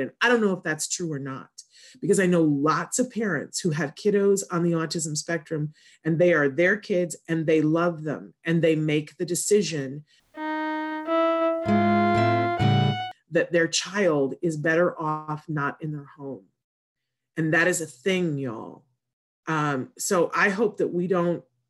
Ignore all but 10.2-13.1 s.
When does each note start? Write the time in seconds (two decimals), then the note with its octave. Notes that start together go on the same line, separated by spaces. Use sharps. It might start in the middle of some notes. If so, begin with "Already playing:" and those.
10.37 D#4
11.07 E4
11.65 G#2 G#3 F4
12.15 A2 C4 E5
12.59 A2 C#3 G3 F#5